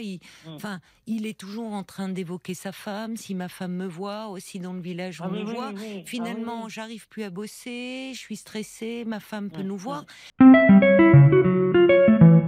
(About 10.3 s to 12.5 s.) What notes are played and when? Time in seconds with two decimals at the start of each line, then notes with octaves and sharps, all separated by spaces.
10.40 C4
10.54 E5
10.69 G3
10.82 C#5
10.99 E4
11.13 C#3
11.32 F#4
11.45 F#3
11.74 F4
11.89 C#5
12.08 A3
12.21 E3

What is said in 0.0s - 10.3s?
Il. Enfin, il est toujours en train d'évoquer sa femme. Si ma femme me voit, aussi dans le village, on Ah oui, me oui, voit. oui, oui. Finalement, Ah j'arrive plus à bosser. Je suis stressée. Ma femme peut Mm, nous mm, voir.